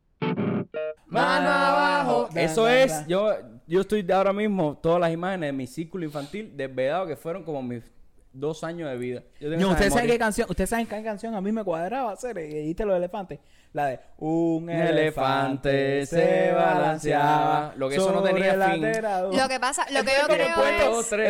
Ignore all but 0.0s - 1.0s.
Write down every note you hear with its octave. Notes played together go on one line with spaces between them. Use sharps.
D3 E3 F#3 B3 A4 A5
A2 C#3 F3 G3 G#3 B3
A#4 D#5